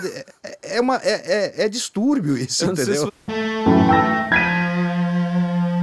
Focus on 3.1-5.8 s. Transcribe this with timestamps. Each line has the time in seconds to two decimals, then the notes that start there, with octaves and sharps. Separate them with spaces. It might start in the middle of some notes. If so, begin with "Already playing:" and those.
3.29 A3
3.66 F#2 A2 E3
3.89 G5 E6 A#6
4.32 F3 G#6 B6 D#7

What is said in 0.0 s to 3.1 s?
de- é, é uma, é, é- é distúrbio isso, Eu não sei se entendeu?